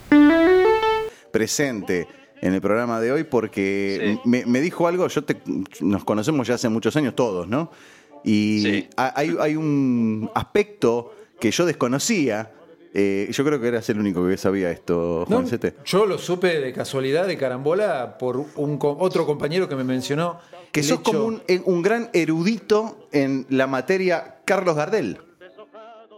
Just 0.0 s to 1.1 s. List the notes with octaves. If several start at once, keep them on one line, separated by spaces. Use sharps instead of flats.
D4
E4
F#4
A4
A4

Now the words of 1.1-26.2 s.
presente en el programa de hoy porque Sí. me, me dijo algo, yo te, nos conocemos ya hace muchos años todos, ¿no? Y Sí. ha- hay, hay un aspecto que yo desconocía. Eh, yo creo que eras el único que sabía esto, No, Juan Cete. yo lo supe de casualidad, de carambola, por un co- otro compañero que me mencionó. Que sos hecho- como un, eh, un gran erudito en la materia Carlos Gardel.